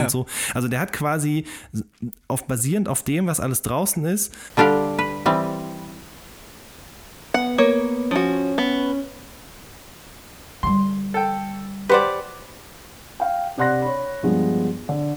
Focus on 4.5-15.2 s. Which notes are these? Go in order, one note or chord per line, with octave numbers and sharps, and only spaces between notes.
D3 G3 D4 G4 F5
B4
E3 G3 C4
B3 F#5
A#3 C#5
F3 C#4 F#4
B3
D3 G3 C6
A4 G5
G4 B4 C5 D5 F#5
F5 G5
C3 D5 F#5 C6 F#6 A#6
C#5 B5
G2 F3 G#3 B3
D3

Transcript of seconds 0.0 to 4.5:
und so. Also der hat quasi auf basierend auf dem, was alles draußen ist,